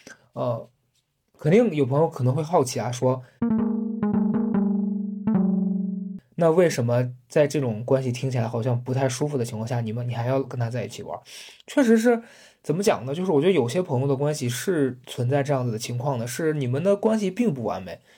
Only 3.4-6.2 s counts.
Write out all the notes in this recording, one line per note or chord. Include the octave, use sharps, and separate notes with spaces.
A#3
A3
G#3 A#3
G#3
G3 A3
G#3 A#3
G3 A3
A3
F#3 G#3